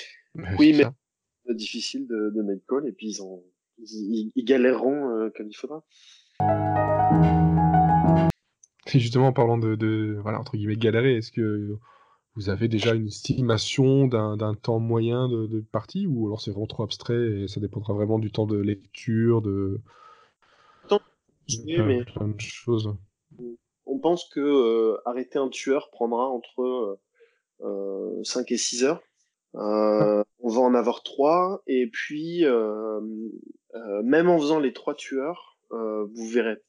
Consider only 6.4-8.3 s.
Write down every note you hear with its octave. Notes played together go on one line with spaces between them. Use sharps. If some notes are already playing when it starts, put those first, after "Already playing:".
Already playing: G#2 D#3 F#5 G#5
E5
D#5
D#5
F#5
E2 D#3
G#5
F#5
G#5
F#2 E3